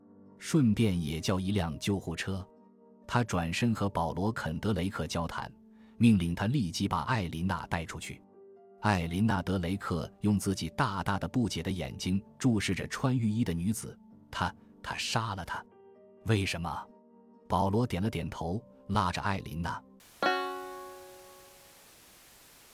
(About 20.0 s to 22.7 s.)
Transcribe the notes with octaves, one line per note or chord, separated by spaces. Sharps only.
C#4 F#4